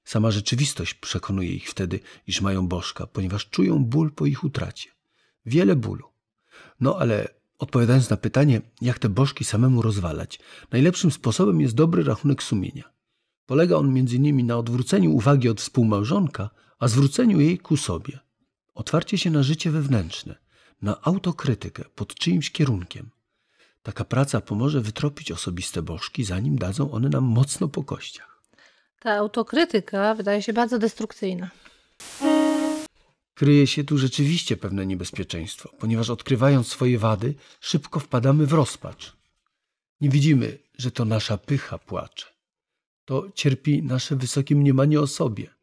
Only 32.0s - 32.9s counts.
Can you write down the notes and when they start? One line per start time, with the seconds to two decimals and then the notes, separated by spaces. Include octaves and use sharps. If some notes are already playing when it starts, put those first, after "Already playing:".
32.20 C#4 D#4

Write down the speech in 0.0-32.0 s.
Sama rzeczywistość przekonuje ich wtedy, iż mają bożka, ponieważ czują ból po ich utracie. Wiele bólu. No ale odpowiadając na pytanie, jak te bożki samemu rozwalać, najlepszym sposobem jest dobry rachunek sumienia. Polega on m.in. na odwróceniu uwagi od współmałżonka, a zwróceniu jej ku sobie. Otwarcie się na życie wewnętrzne, na autokrytykę pod czyimś kierunkiem. Taka praca pomoże wytropić osobiste bożki, zanim dadzą one nam mocno po kościach. Ta autokrytyka wydaje się bardzo destrukcyjna.